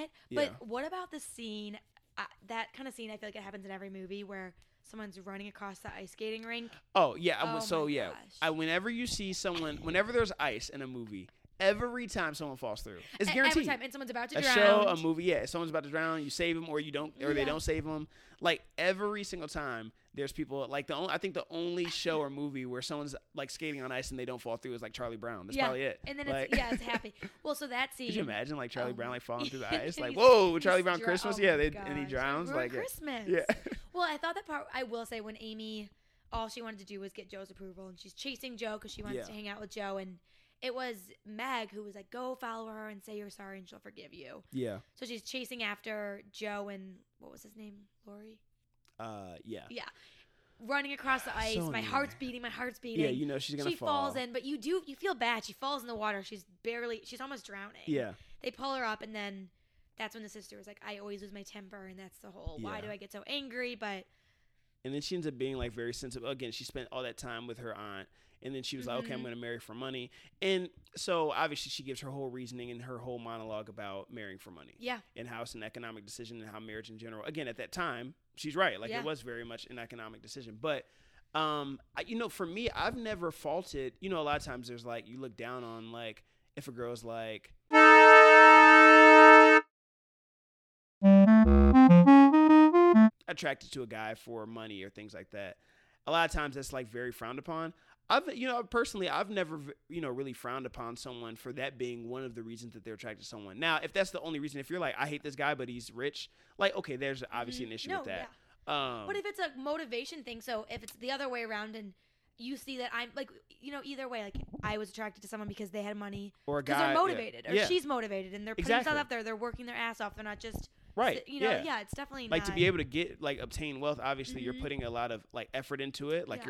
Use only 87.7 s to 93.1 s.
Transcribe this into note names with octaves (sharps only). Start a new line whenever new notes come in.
D#4 A4
G3
A3
C#2
C4
F3
C#4
D#4
D#4
F4
A3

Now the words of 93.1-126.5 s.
attracted to a guy for money or things like that. A lot of times that's like very frowned upon I've you know personally I've never you know really frowned upon someone for that being one of the reasons that they're attracted to someone. Now, if that's the only reason, if you're like I hate this guy but he's rich, like okay, there's obviously an issue Mm-hmm. No, with that. Um, But if it's a motivation thing, so if it's the other way around and you see that I'm like, you know, either way, like I was attracted to someone because they had money Or because they're yeah. motivated, or Yeah. she's motivated, and they're putting Exactly. stuff up there. They're working their ass off. They're not just Right, You know, yeah. yeah, it's definitely like not, to be able to get like obtain wealth obviously you're putting a lot of like effort into it like Mm-hmm.